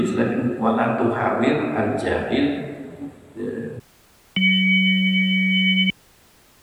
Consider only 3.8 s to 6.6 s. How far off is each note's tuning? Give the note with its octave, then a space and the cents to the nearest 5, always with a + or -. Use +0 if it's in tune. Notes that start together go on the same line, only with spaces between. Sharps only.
F#3 +35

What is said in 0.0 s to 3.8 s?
diselain wala hawir al jahil ya,